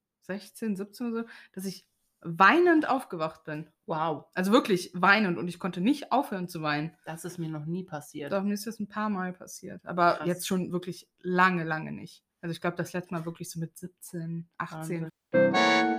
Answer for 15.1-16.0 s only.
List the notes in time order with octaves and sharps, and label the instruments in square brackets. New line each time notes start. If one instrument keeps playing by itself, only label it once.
[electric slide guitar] G2 C3 E3 [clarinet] C5
[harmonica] E3 A#4 C#5 [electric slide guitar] A3 A#3 E4 [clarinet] F#5